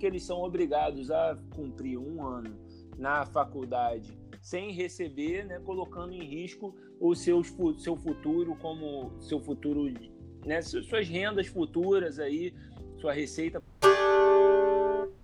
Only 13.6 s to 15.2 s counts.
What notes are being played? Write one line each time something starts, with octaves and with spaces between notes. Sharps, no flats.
A3 D4 G4 G#4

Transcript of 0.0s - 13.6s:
eles são obrigados a cumprir um ano na faculdade sem receber, né, colocando em risco o seu, seu futuro como seu futuro, né, suas rendas futuras aí, sua receita